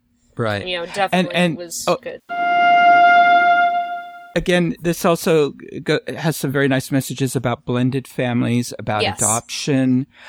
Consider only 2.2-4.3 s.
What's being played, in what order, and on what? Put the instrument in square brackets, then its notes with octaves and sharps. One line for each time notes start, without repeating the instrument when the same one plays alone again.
[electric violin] F5